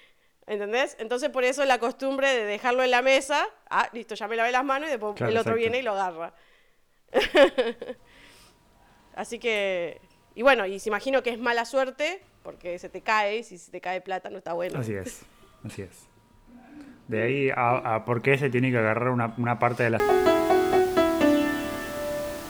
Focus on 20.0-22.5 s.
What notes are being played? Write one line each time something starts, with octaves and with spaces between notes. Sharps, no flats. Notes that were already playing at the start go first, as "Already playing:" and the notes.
Already playing: G#4
F#4
E4
F#4
F#4
E4
D4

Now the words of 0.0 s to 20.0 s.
¿Entendés? Entonces, por eso la costumbre de dejarlo en la mesa. Ah, listo, ya me lavé las manos y después Claro, el otro exacto. viene y lo agarra. Así que. Y bueno, y se imagino que es mala suerte porque se te cae. y Si se te cae plata, no está bueno. Así es, así es. De ahí a, a por qué se tiene que agarrar una, una parte de la